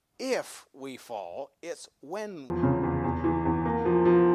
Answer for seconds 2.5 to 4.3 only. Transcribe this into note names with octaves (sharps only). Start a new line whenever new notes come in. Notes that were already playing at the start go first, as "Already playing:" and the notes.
Already playing: E2 F3
C#3
E2
E2
E3
E2
A#3
F3
F3